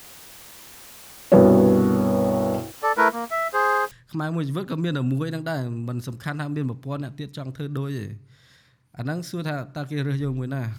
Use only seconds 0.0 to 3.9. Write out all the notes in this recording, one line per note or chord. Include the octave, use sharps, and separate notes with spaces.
C2 G2 B2 B3 F#4 C#5
A4 D5
A3 E4 A#4 B4
A#3
E5
G#4 C5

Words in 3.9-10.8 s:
ខ្មែរមួយជីវិតក៏មានតែមួយហ្នឹងដែរមិនសំខាន់ថាមាន1000អ្នកទៀតចង់ធ្វើដូចទេ អាហ្នឹងសួរថាតើគេរើសយកមួយណា